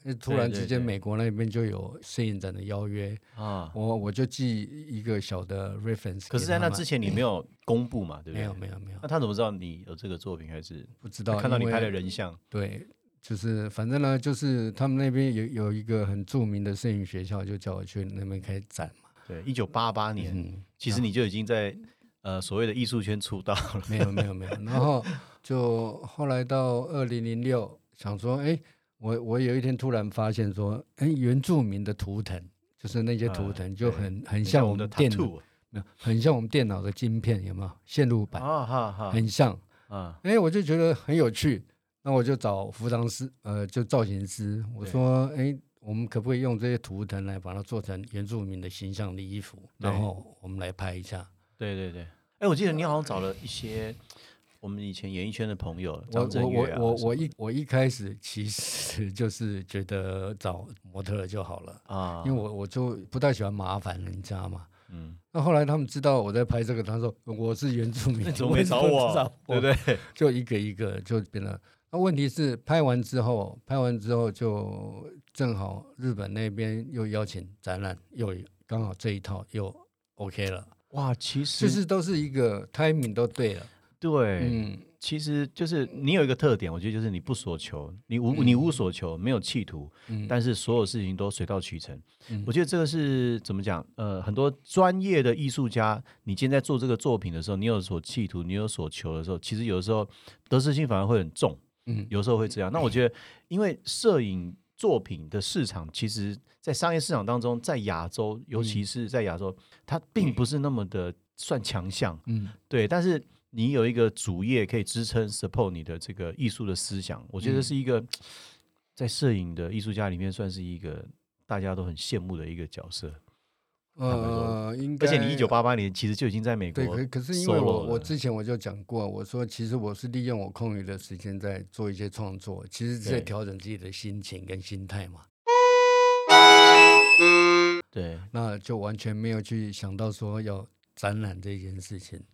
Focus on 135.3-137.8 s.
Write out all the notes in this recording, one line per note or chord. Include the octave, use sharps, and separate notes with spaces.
B4
E4 G#4 F#5 B5
E7
F3